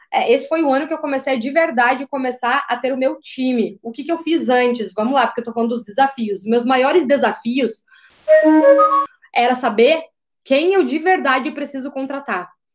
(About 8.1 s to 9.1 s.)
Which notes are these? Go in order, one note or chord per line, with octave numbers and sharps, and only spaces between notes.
D#5
D#4
C#5
D#6
C#6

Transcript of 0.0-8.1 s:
É, esse foi o ano que eu comecei de verdade começar a ter o meu time. O que, que eu fiz antes? Vamos lá, porque eu tô falando dos desafios. Meus maiores desafios